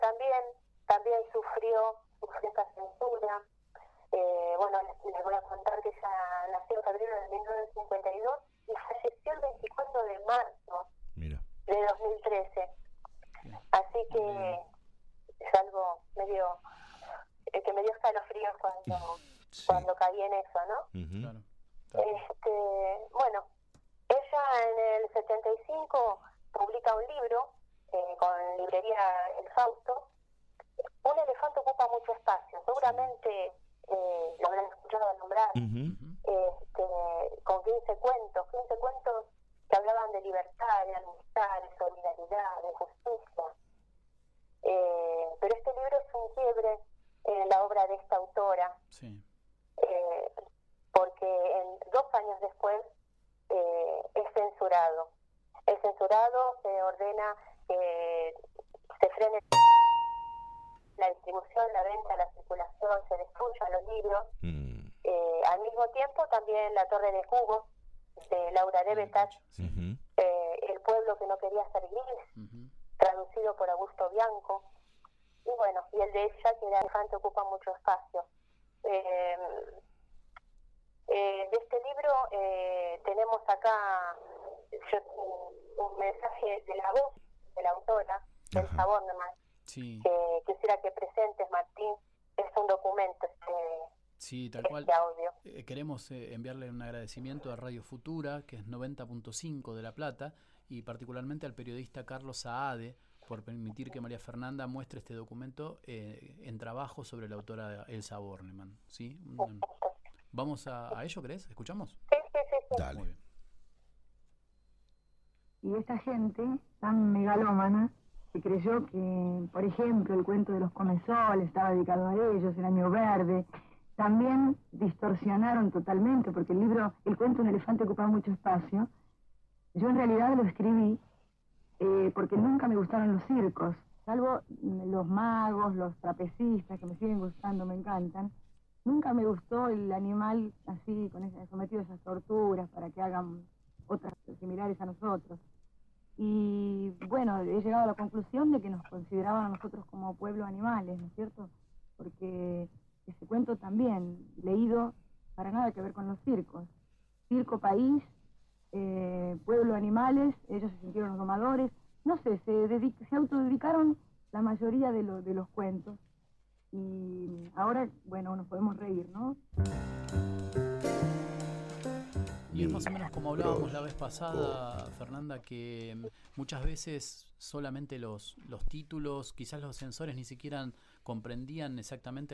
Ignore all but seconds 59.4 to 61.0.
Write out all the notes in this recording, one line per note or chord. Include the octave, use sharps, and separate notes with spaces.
A#5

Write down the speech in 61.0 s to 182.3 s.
la distribución, la venta, la circulación, se destruyan los libros. Mm. Eh, al mismo tiempo también La Torre de Cubos de Laura Debetas, Ujú. eh, El pueblo que no quería ser gris, traducido por Augusto Bianco. Y bueno, y el de ella, que era elefante, ocupa mucho espacio. Eh, eh, de este libro eh, tenemos acá yo- un, mensaje de la voz de la autora, del Ajá. sabor nomás, Sí, que quisiera que presentes, Martín. Es un documento este, sí, tal cual. este audio. Eh, queremos eh, enviarle un agradecimiento a Radio Futura, que es 90.5 de La Plata, y particularmente al periodista Carlos Saade por permitir que María Fernanda muestre este documento eh, en trabajo sobre la autora Elsa Bornemann. ¿sí? Vamos a, a ello, ¿crees? ¿Escuchamos? Sí, sí, sí, sí. Dale. Muy bien. Y esta gente tan megalómana que creyó que, por ejemplo, el cuento de los comesoles estaba dedicado a ellos, el año verde, también distorsionaron totalmente, porque el libro, el cuento de un elefante ocupaba mucho espacio. Yo en realidad lo escribí eh, porque nunca me gustaron los circos, salvo mm, los magos, los trapecistas, que me siguen gustando, me encantan. nunca me gustó el animal así, con ese, sometido a esas torturas para que hagan otras similares a nosotros. Y bueno, he llegado a la conclusión de que nos consideraban a nosotros como pueblo animales, ¿no es cierto? Porque ese cuento también, leído, para nada que ver con los circos. Circo país, eh, pueblo animales, ellos se sintieron los domadores, no sé, se, dedic- se autodedicaron la mayoría de, lo- de los cuentos. Y ahora, bueno, nos podemos reír, ¿no? Y es más o menos como hablábamos la vez pasada, Fernanda, que mm, muchas veces solamente los, los títulos, quizás los censores ni siquiera comprendían exactamente